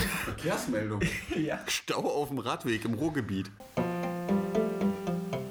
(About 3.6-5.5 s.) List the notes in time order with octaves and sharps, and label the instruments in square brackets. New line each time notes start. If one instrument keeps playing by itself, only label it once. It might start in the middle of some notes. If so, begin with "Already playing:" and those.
Already playing: [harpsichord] C4
[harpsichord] B2 [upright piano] F3
[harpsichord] C4
[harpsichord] G2 [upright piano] G3
[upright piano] G3 [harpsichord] A3
[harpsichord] G2 [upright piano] G3
[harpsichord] F3
C3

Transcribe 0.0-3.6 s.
Verkehrsmeldung. Ja. Stau auf dem Radweg im Ruhrgebiet.